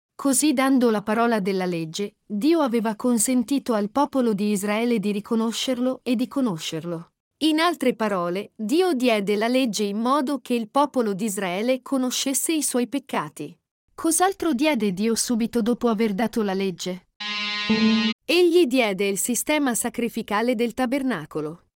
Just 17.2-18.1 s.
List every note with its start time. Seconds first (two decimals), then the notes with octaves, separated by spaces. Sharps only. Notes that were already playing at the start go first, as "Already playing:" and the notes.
Already playing: G#3
17.70 A3